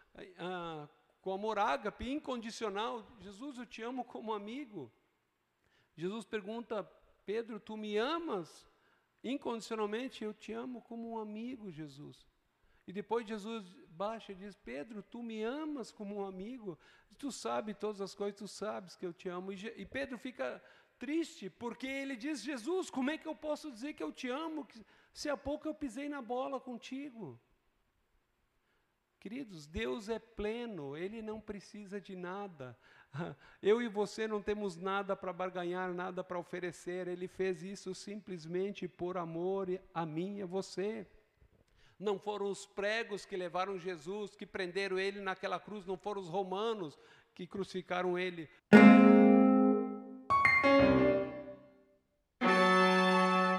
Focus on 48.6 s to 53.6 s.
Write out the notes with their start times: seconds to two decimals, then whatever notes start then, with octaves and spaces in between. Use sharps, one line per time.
48.73 G#3 A#3 C4
50.30 C#6
50.45 C7
50.64 C#4
50.79 C2
50.98 D4
52.42 F#3 A5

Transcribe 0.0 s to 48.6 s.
ah, com amor ágape, incondicional. Jesus, eu te amo como amigo. Jesus pergunta, Pedro, tu me amas? Incondicionalmente, eu te amo como um amigo, Jesus. E depois Jesus baixa e diz: Pedro, tu me amas como um amigo, tu sabes todas as coisas, tu sabes que eu te amo. E, e Pedro fica triste, porque ele diz: Jesus, como é que eu posso dizer que eu te amo, se há pouco eu pisei na bola contigo? Queridos, Deus é pleno, Ele não precisa de nada. Eu e você não temos nada para barganhar, nada para oferecer. Ele fez isso simplesmente por amor a mim e a você. Não foram os pregos que levaram Jesus, que prenderam ele naquela cruz, não foram os romanos que crucificaram ele.